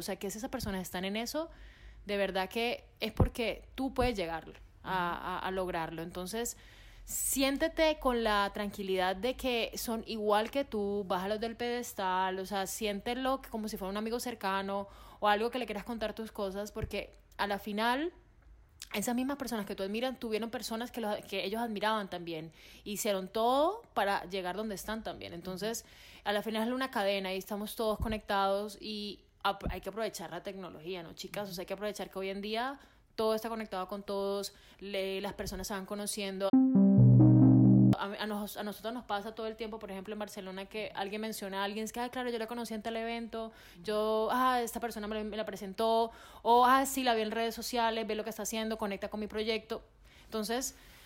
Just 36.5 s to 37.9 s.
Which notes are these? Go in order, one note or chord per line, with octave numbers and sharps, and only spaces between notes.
C4
G3
B2
D#4
C4
G3